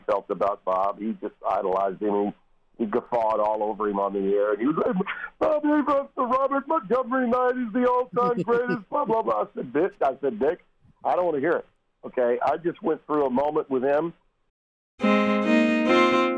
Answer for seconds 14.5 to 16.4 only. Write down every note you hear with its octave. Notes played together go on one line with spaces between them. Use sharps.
G#3 C4
A#3 D#4
C4 F4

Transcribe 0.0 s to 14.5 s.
felt about Bob. He just idolized him. He, he guffawed all over him on the air. And he was like, Bob the Robert Montgomery Knight is the all-time greatest, blah, blah, blah. I said, Dick, I said, Dick, I don't want to hear it. Okay? I just went through a moment with him